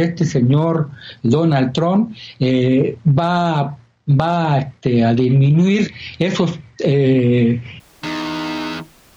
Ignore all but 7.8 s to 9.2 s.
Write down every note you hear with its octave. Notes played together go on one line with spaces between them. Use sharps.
E2 D#4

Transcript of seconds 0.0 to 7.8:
este señor Donald Trump, eh, va, va este, a disminuir esos, eh,